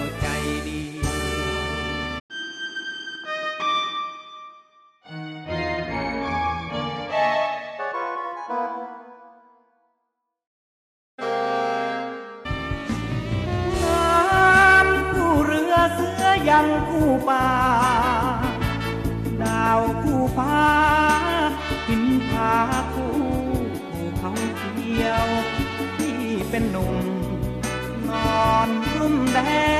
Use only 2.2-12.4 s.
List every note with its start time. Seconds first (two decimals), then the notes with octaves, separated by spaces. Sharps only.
2.31 G6
3.26 D#5
3.60 D6
5.04 D#3 F#5
5.46 E2 D#4 F4 D#5 C7
5.88 A1 C#3 A#3 C#7
6.23 E2 G#5 C#6 D6
6.68 D3 A#3 D5
7.09 D#5 E5 G#5 A5 C#6
7.79 G#4 C#5 D5 F#5
7.94 F4 B4 C#6
8.17 F4 B5
8.36 G#5
8.49 A#3 B3 E4 B4
11.19 C3 G#3 A#3 C4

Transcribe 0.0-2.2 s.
ใจดี